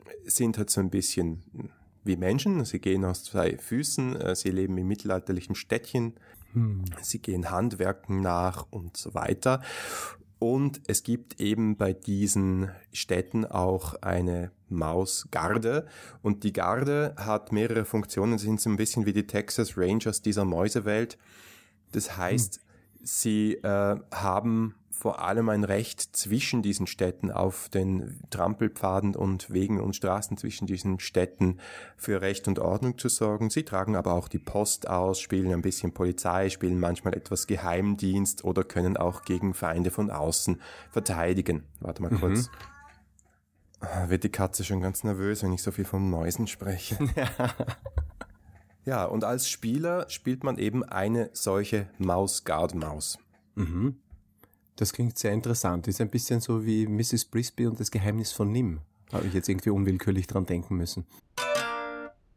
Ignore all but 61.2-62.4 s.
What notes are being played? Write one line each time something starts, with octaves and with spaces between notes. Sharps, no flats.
B3 D5 E5
A#3 D4 F5